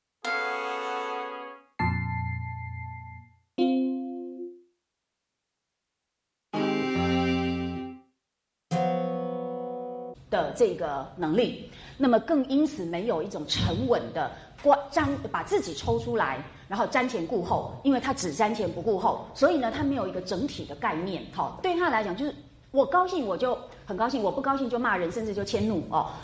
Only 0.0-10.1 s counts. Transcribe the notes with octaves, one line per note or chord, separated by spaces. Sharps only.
B3 C#4 F#4 G#4 A4 F5
F2 A#2 A5 C7
C4 F4
D#3 G#3 C4 G4 G#4
F2
F3 F#3 B3 C#5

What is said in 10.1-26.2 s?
的这个能力，那么更因此没有一种沉稳的观瞻，把自己抽出来，然后瞻前顾后，因为他只瞻前不顾后，所以呢，他没有一个整体的概念。好，对他来讲，就是我高兴我就很高兴，我不高兴就骂人，甚至就迁怒哦。